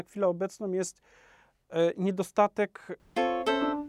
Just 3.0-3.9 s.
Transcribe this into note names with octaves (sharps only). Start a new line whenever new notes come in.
C4 F4 A4 C#5
C#4 A4 C5 E5
D4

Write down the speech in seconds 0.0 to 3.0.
chwilę obecną jest e, niedostatek